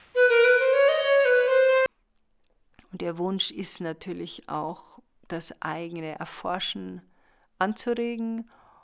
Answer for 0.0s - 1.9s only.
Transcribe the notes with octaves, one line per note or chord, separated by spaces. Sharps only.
B4
A#4
B4
C5
C#5
D#5
C#5
B4
C5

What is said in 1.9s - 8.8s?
Und der Wunsch ist natürlich auch, das eigene Erforschen anzuregen